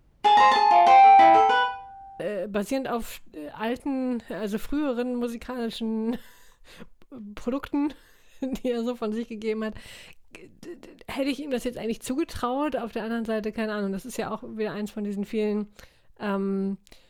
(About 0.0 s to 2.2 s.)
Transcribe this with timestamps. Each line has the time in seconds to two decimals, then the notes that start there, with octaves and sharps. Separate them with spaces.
0.24 G#4 A5
0.37 C5 A#5
0.51 G#4 A5
0.71 F4
0.86 C5 G5
1.03 A4
1.19 E4
1.34 A4
1.49 B4